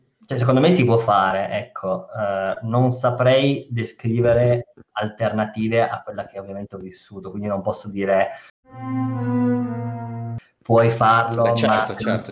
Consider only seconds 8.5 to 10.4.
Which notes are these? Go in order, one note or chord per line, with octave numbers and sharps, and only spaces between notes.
A#2 C4
B3
A#2 A#3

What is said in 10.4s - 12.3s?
puoi farlo, Beh, certo, ma certo, se certo.